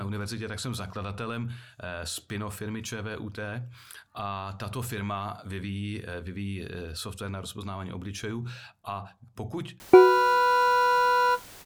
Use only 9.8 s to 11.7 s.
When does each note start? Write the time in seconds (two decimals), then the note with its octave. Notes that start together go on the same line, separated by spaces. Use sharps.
9.93 F#4 B4 F6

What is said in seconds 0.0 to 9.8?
na univerzitě, tak jsem zakladatelem eh, spin firmy ČVUT a tato firma vyvíjí, eh, vyvíjí eh, software na rozpoznávání obličejů. A pokud